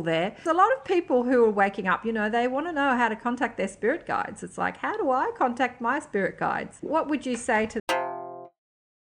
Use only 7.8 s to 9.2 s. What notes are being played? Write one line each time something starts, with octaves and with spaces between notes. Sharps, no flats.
C3 F3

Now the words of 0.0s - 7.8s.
there. There's a lot of people who are waking up, you know, they want to know how to contact their spirit guides. It's like, how do I contact my spirit guides? What would you say to